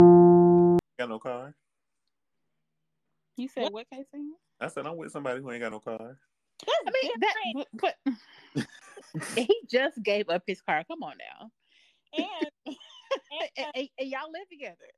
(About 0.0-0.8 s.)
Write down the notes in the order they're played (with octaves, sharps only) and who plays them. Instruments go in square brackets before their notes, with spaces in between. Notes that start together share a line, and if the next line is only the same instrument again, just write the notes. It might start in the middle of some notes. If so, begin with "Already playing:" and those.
Already playing: [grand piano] F3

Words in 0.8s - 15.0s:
Got no car. You said what, Casey? I said I'm with somebody who ain't got no car. That's I mean that, but, but he just gave up his car. Come on now, and, and, and, and- and y'all live together.